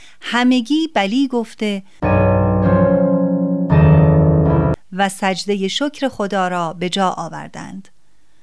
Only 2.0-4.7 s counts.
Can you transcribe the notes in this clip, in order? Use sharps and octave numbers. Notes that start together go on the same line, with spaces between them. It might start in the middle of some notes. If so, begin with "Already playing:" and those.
B1 G2 C#5 A6 D#7
F3 C#4 C5 C#5
F#1 E2 D#3 A4 D#5 A5
C2 E4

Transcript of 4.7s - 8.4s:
و سجده شکر خدا را به جا آوردند